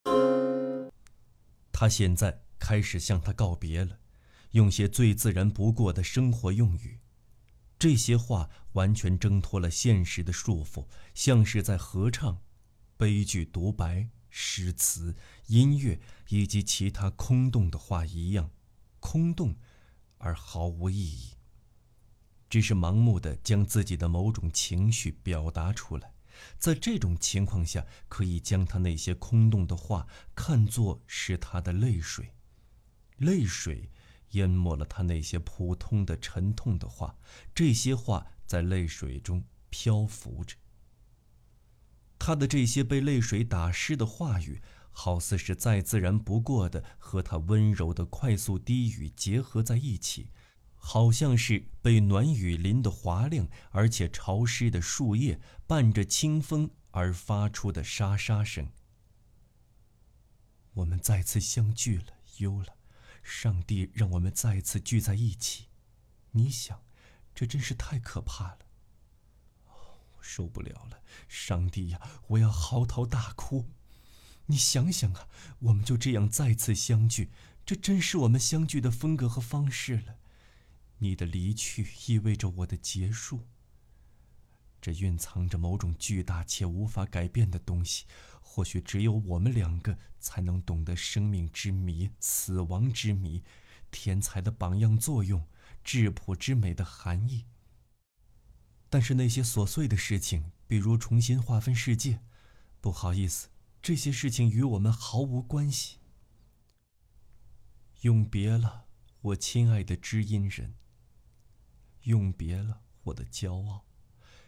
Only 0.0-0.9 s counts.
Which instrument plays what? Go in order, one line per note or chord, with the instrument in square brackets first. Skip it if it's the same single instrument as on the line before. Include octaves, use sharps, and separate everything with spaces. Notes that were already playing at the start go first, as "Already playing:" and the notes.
[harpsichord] C#3 C4 F4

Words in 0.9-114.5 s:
他现在开始向他告别了，用些最自然不过的生活用语。这些话完全挣脱了现实的束缚，像是在合唱、悲剧独白、诗词、音乐以及其他空洞的话一样，空洞而毫无意义。只是盲目的将自己的某种情绪表达出来，在这种情况下，可以将他那些空洞的话看作是他的泪水，泪水。淹没了他那些普通的沉痛的话，这些话在泪水中漂浮着。他的这些被泪水打湿的话语，好似是再自然不过的和他温柔的快速低语结合在一起，好像是被暖雨淋得滑亮而且潮湿的树叶伴着清风而发出的沙沙声。我们再次相聚了，优了。上帝让我们再次聚在一起。你想，这真是太可怕了。我受不了了，上帝呀，我要嚎啕大哭。你想想啊，我们就这样再次相聚，这真是我们相聚的风格和方式了。你的离去意味着我的结束。这蕴藏着某种巨大且无法改变的东西，或许只有我们两个才能懂得生命之谜、死亡之谜、天才的榜样作用、质朴之美的含义。但是那些琐碎的事情，比如重新划分世界，不好意思，这些事情与我们毫无关系。永别了，我亲爱的知音人。永别了，我的骄傲。